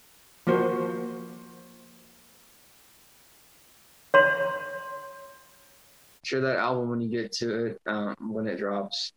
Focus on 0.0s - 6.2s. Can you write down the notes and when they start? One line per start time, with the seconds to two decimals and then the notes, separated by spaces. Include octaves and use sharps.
0.47 F3 A#3 F#4 C5
4.14 C#5 C6